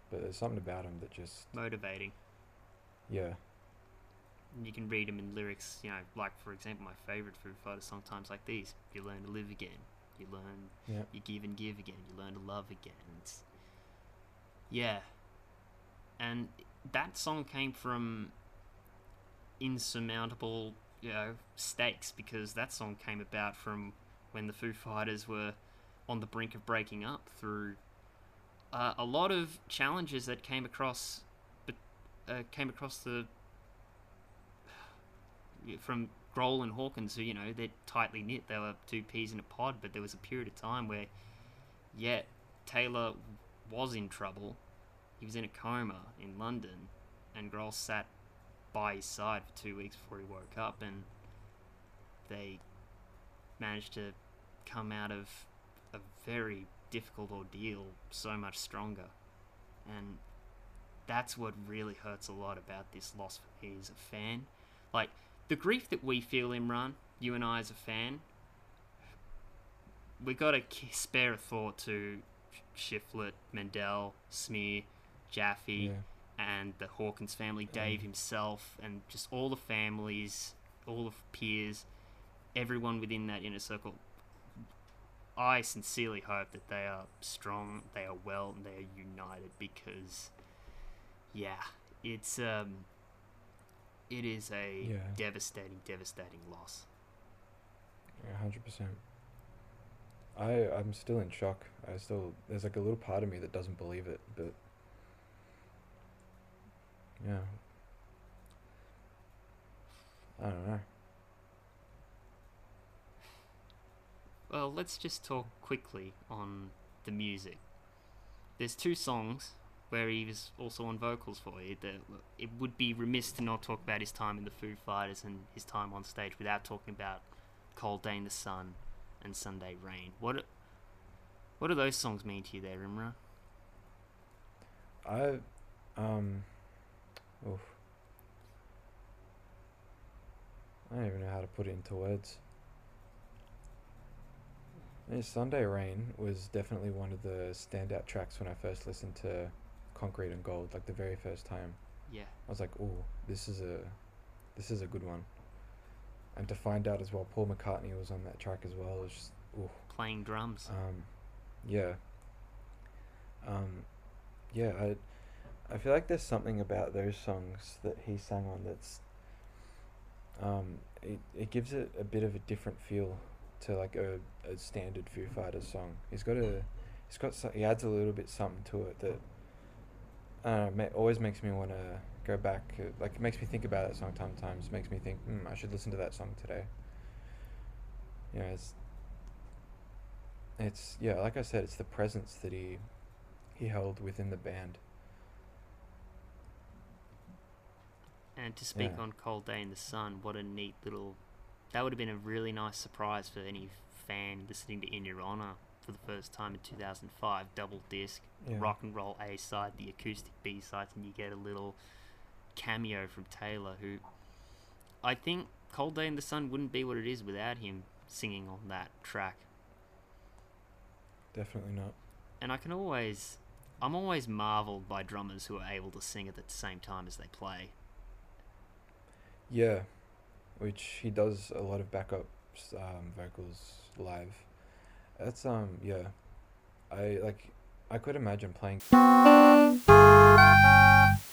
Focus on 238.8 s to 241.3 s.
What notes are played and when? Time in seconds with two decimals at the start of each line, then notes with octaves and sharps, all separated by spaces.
238.92 B3 C4 F#4
239.25 D4
239.88 G1 G2 A3 F4 G#4
240.37 G5
240.63 C#4